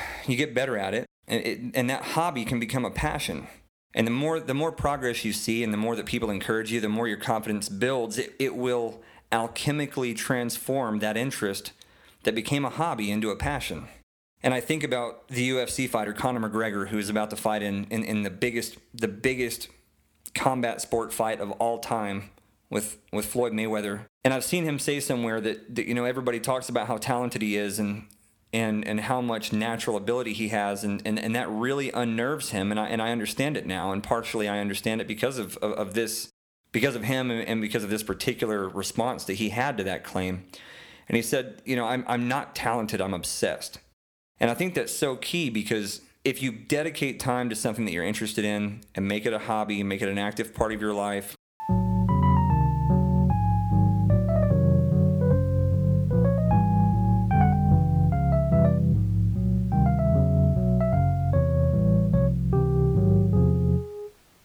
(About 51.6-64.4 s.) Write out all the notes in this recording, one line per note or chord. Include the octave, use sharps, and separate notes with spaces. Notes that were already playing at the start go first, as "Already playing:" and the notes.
Already playing: A5
A#1 A2 F#3
E2 C#3 F#3 B5
B5
A#5
C#2 C3 D#3 A5
D#2 C#3 F#3
A#1 G#2 F3 G#5
A1 G#2 D#3 F#3
B1 A2 F#3 D5
E5
D#5
D5
F2 C3 D#3 F#3 C#5
F#2 D3 F#3
B4
G#1 F#2 C#3 C5
G1 G2 D3 F#3
C2 A#2 F3 B4
C#5
D#5
G#1 G#2 E3 G3 G#5
A#1 A2 F#3
G1 F2 D3 G3 G5
F#5
G5
G#1 F#2 C#3 E3
C#2 C#3 F3 F5
E5
F2 C3 E3 G3 E5
D5
A#1 G#2 F3
C2 A#2 F#3
D2 C3 D#3 G3 G5
F5
E5
E2 C#3 F#3
B1 B2 F#3
E5
G1 F#2 C#3 F5
E2 C3 E3 C#5
A1 A2 E3 G3
C2 C3 F3 C#5
C#2 C3 E3 G4
A#1 G#2 D#3 F#3
E2 C3 F3 G#4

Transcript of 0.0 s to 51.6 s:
You get better at it, and it, and that hobby can become a passion. And the more the more progress you see, and the more that people encourage you, the more your confidence builds. It, it will alchemically transform that interest that became a hobby into a passion. And I think about the UFC fighter Conor McGregor, who is about to fight in, in, in the biggest the biggest combat sport fight of all time with with Floyd Mayweather. And I've seen him say somewhere that, that you know everybody talks about how talented he is and and and how much natural ability he has and, and, and that really unnerves him and I and I understand it now and partially I understand it because of, of, of this because of him and because of this particular response that he had to that claim. And he said, you know, I'm I'm not talented, I'm obsessed. And I think that's so key because if you dedicate time to something that you're interested in and make it a hobby, make it an active part of your life,